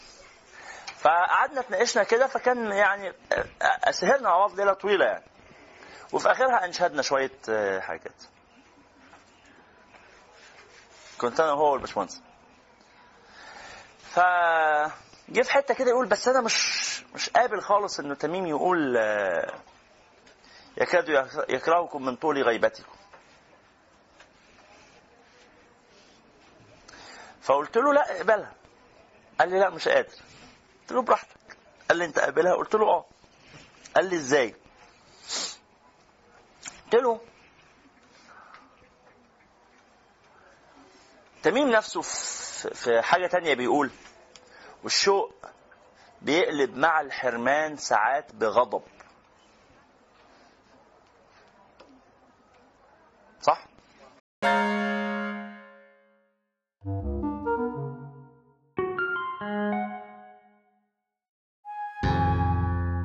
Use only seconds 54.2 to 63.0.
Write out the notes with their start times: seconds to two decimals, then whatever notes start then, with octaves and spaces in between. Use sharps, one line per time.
54.42 G#3 C#5 F5 A#5 G6 A6
56.83 G2
57.01 C#2
57.22 D4
57.45 A#4
57.57 B3
57.75 C#3
58.79 F#4
58.99 F6
59.16 C6
59.41 G#3
59.72 F#5
61.65 G#5
62.03 A1 F2 C3 D#3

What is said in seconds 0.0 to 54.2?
فقعدنا اتناقشنا كده فكان يعني آه، سهرنا مع بعض ليلة طويلة يعني. وفي آخرها انشدنا شوية آه، حاجات. كنت أنا وهو والباشمهندس. ف جه في حتة كده يقول بس أنا مش مش قابل خالص إنه تميم يقول آه، يكاد يكرهكم من طول غيبتكم. فقلت له لا اقبلها. قال لي لا مش قادر. قلت له براحتك. قال لي انت قابلها؟ قلت له آه. قال لي إزاي؟ قلت له تميم نفسه في حاجة تانية بيقول والشوق بيقلب مع الحرمان ساعات بغضب. صح؟